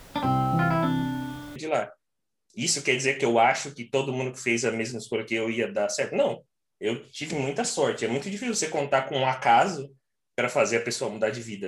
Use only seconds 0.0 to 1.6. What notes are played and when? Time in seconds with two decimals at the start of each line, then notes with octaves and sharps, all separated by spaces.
0.16 D4
0.23 C2 C4
0.53 E3
0.59 F4
0.71 E4
0.83 C3 D4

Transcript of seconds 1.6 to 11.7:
de lá. Isso quer dizer que eu acho que todo mundo que fez a mesma escolha que eu ia dar certo? Não. Eu tive muita sorte. É muito difícil você contar com um acaso para fazer a pessoa mudar de vida.